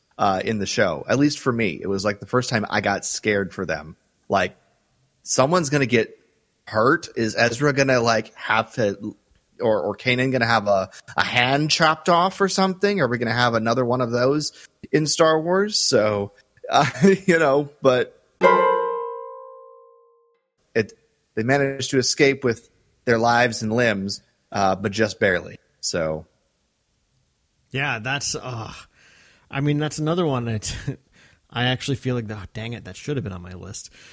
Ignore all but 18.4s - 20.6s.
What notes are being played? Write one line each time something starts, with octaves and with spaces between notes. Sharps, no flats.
A4 A#4 C5 B5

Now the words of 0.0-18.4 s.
uh, in the show. At least for me, it was like the first time I got scared for them. Like someone's gonna get hurt. Is Ezra gonna like have to, or or Kanan gonna have a a hand chopped off or something? Are we gonna have another one of those in Star Wars? So uh, you know, but